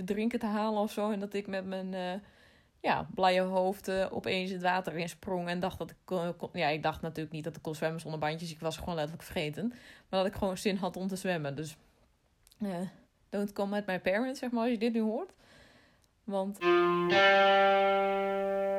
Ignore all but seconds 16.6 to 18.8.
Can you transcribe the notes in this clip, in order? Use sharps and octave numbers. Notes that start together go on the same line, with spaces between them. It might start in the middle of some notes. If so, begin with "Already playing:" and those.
Already playing: F3
G3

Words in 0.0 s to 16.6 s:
drinken te halen of zo. En dat ik met mijn uh, ja, blije hoofd uh, opeens het water in sprong. En dacht dat ik kon, Ja, ik dacht natuurlijk niet dat ik kon zwemmen zonder bandjes. Ik was gewoon letterlijk vergeten. Maar dat ik gewoon zin had om te zwemmen. Dus don't come at my parents, zeg maar, als je dit nu hoort. Want